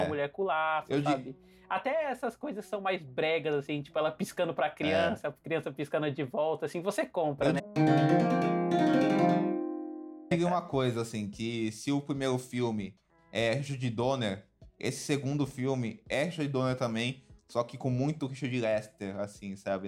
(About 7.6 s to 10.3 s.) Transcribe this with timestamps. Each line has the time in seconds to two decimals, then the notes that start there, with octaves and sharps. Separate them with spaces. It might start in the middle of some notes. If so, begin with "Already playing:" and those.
Already playing: G#3
7.76 D#3
7.87 C#3
7.97 D#3
8.09 F3
8.20 A#3
8.30 C4
8.42 G#3
8.71 F4
8.79 D#4
8.87 C#4
8.93 C4
9.01 G#3
9.10 G3
9.19 F3
9.29 G3